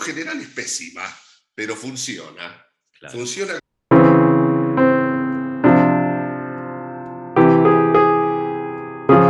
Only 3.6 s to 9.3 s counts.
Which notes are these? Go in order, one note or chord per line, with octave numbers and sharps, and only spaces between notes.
C#3 E3 C4
C4
C3 F3 D4
C3 E3 G4
G#4
G#4
C#3 F3 G#4